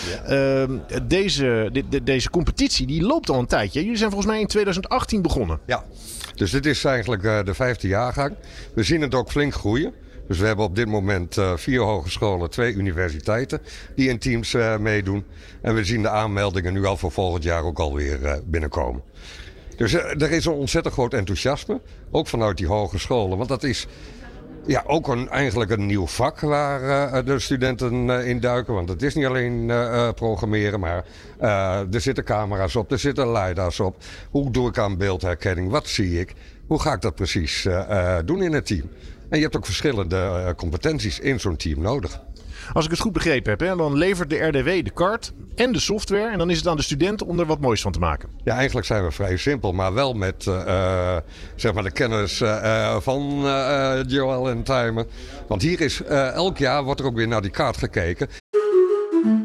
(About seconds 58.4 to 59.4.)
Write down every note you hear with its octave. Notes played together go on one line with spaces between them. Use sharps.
G#4
F#4
G#4
E4
A3